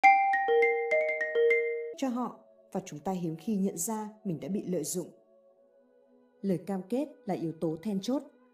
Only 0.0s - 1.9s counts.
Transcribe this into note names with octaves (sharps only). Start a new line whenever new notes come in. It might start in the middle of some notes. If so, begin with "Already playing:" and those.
G5 C7
A#6
A#4
C7
D#5 C7
C#7
C7
A#6
A#4
C7